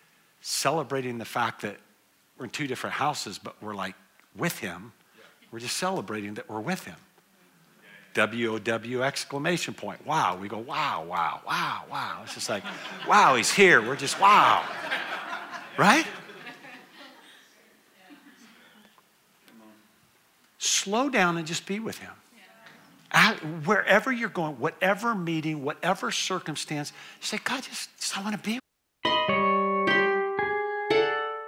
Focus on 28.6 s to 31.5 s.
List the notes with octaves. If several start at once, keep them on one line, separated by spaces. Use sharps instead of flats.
D#5 B5 C6
G3 C#5
G4 C6
G#4
A4 D5 F#5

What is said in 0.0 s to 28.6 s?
celebrating the fact that we're in two different houses, but we're like with him. We're just celebrating that we're with him. W O W exclamation point. Wow. We go, wow, wow, wow, wow. It's just like, wow, he's here. We're just, wow. Right? slow down and just be with Him. Wherever you're going, whatever meeting, whatever circumstance, say, God, just, just I want to be